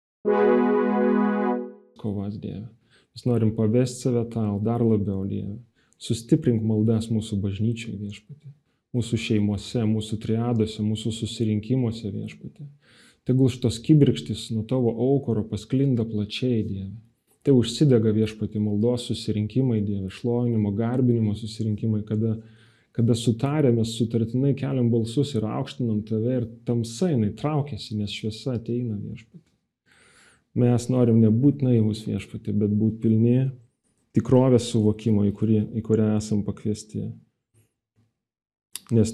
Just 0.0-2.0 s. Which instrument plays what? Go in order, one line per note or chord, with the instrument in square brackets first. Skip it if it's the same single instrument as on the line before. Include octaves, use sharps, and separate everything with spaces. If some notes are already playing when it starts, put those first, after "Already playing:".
[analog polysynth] G#3 B3 F#4 G#4 B4